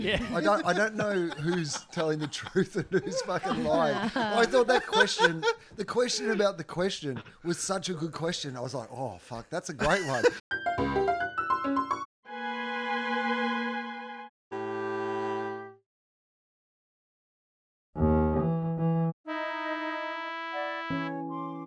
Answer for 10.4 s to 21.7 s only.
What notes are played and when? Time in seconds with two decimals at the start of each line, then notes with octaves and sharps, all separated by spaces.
10.51 G6
10.66 F5
10.78 C#2
10.95 G4
11.08 F5
11.20 F#6
11.38 E6
11.50 C6
11.64 C#4
11.76 C6
11.91 C#6
12.27 A#3 B4 G#5 C6
14.52 A2 G4
17.97 D#2
18.40 E3
18.78 E3
19.27 D#4 E4
20.53 D5 F#5
20.90 E3 C#4 C#5
21.30 C6 D6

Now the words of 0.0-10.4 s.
Yeah. I don't I don't know who's telling the truth and who's fucking lying. I thought that question, the question about the question, was such a good question. I was like, oh fuck, that's a great one.